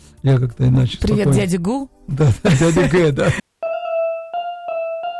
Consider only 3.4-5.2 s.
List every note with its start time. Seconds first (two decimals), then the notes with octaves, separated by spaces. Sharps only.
3.63 E5
3.73 F5
3.85 E5
4.34 F5
4.68 E5
5.03 F5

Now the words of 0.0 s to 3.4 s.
Я как-то иначе Привет, спокойно- дядя Гу. Да, да, дядя Г, да.